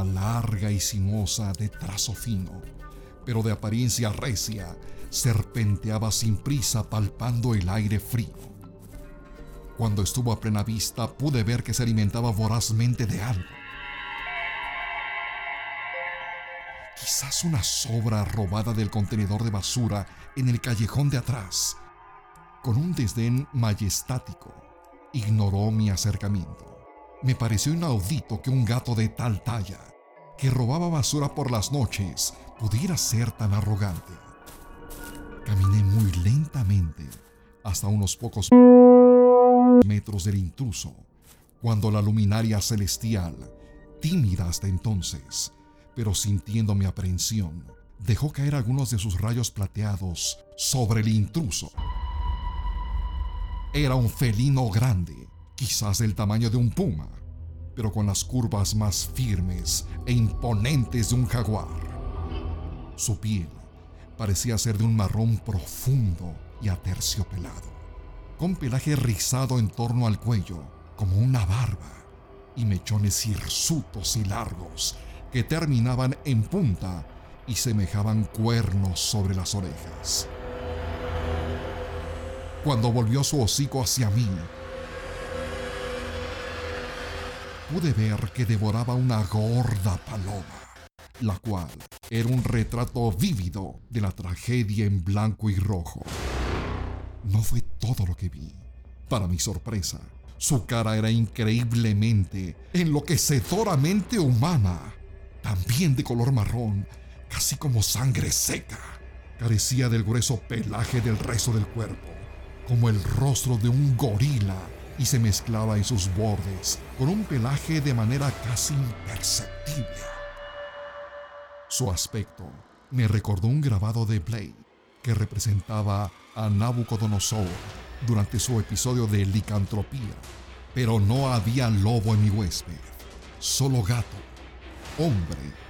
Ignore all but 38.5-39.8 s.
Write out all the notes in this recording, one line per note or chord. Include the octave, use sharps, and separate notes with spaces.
B3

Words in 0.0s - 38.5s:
larga y sinuosa de trazo fino, pero de apariencia recia, serpenteaba sin prisa palpando el aire frío. Cuando estuvo a plena vista pude ver que se alimentaba vorazmente de algo. Quizás una sobra robada del contenedor de basura en el callejón de atrás. Con un desdén majestático, ignoró mi acercamiento. Me pareció inaudito que un gato de tal talla, que robaba basura por las noches, pudiera ser tan arrogante. Caminé muy lentamente hasta unos pocos